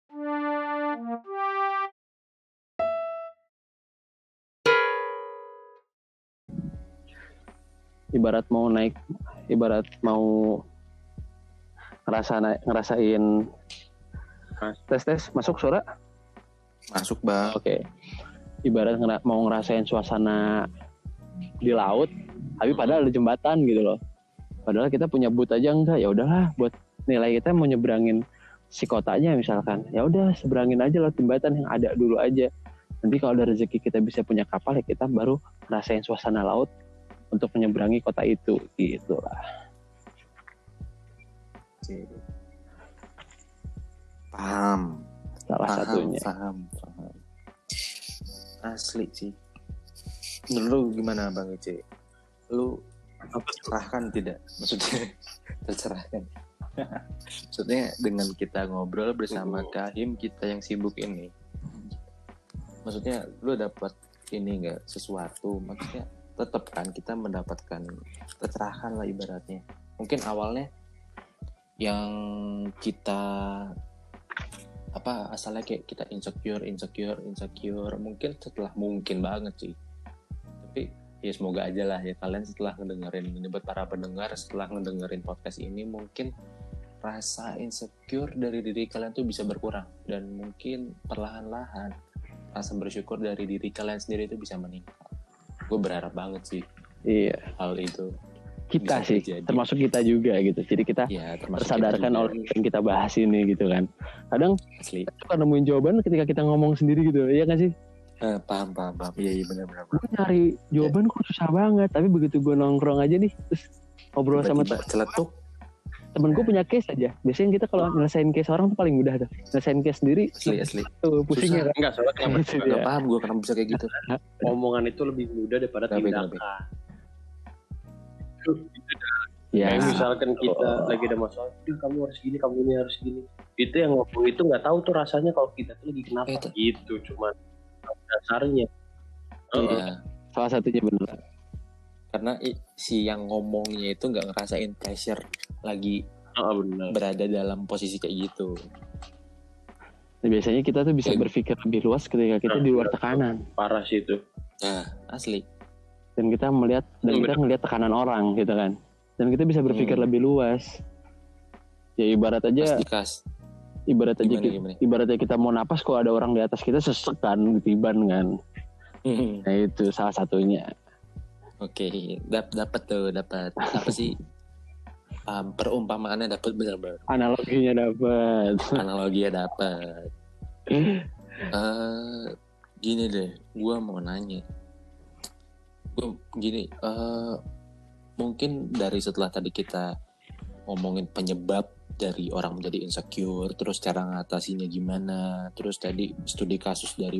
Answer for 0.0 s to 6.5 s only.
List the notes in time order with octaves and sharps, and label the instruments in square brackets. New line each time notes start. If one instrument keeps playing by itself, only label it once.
[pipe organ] D4
A#3
G4
[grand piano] E5
[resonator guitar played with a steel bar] G#4 A#4 B4 C#5